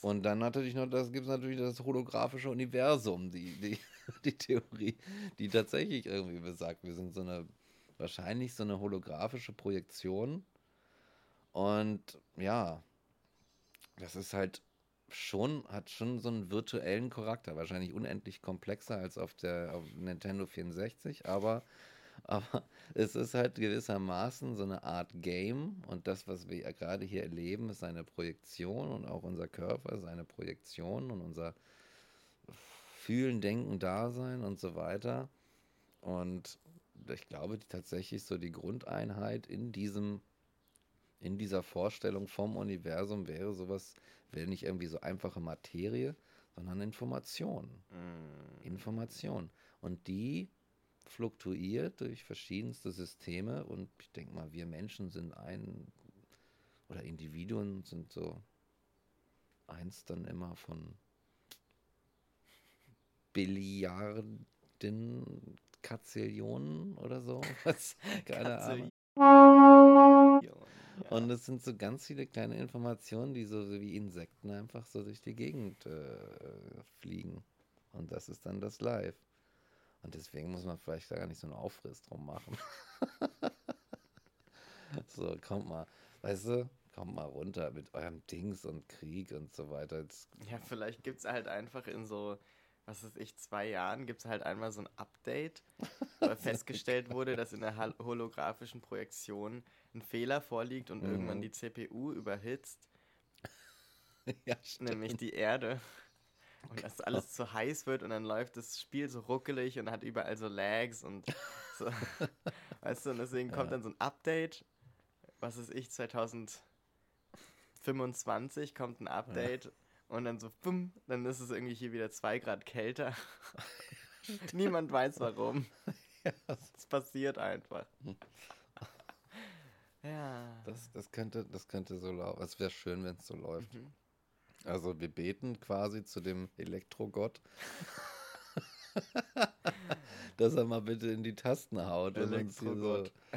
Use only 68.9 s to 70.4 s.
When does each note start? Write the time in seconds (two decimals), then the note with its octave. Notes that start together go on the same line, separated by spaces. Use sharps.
69.19 C#4
69.56 C#4
69.94 C#4